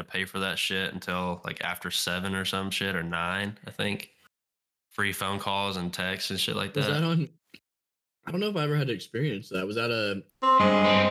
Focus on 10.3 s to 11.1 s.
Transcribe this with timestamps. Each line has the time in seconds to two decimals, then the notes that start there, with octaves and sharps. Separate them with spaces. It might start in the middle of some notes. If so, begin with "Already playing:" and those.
10.43 C4
10.60 G2 G#3
10.84 B3 C4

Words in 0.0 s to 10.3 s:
to pay for that shit until like after seven or some shit or nine, I think. Free phone calls and texts and shit like that. Was that. on? I don't know if I ever had to experience that. Was that a